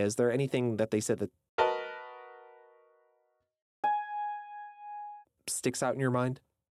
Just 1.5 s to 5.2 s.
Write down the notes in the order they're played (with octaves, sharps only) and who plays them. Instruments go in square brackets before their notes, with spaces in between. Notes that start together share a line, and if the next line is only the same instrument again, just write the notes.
[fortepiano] F#4 A#4 B4 D#5 A5
[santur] G#5